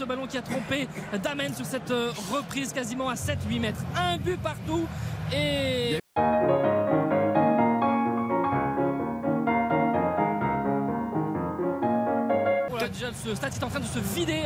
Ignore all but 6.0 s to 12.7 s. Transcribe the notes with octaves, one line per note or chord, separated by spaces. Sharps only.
D#2 D#5 G#5
D#5
C#3 F3
C#5
G#2 D#5
D#3 C#4
G#2 C#5 F5
D#3 A#3 C#4 D#5 G#5
A#2 F5 A#5
A#3 C#4 G#5 C#6
A#2
C#6
F3 C#4 A#5
G#5 C#6
C#2
C#3 F3 C#4
D#2
D#3 A#3 C#4
D#2 F5 A#5
D#3 A#3 C#4 F5 A#5
F2 D#5 G#5
D#3 G#3 F5 A#5
C#2 F5 A#5
C#3 G#3 C#4
D#2
D#3 G#3
F2
F3 C#4
A#2 D#5 G#5
A#3 C#4
G#2 C#5 F5
C#5 F5